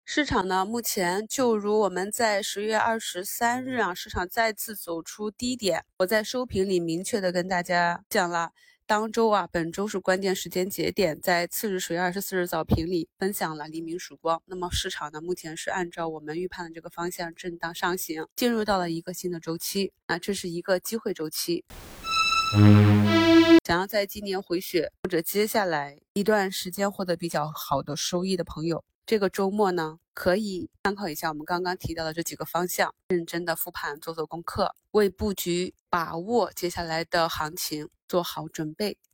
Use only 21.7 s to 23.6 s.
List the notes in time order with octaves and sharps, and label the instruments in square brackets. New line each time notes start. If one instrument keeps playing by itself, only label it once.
[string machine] E6
G#2
E4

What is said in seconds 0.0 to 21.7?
市场呢，目前就如我们在十月二十三日啊，市场再次走出低点，我在收评里明确的跟大家讲了。当周啊，本周是关键时间节点，在次日十月二十四日早评里分享了黎明曙光。那么市场呢，目前是按照我们预判的这个方向震荡上行，进入到了一个新的周期啊，这是一个机会周期。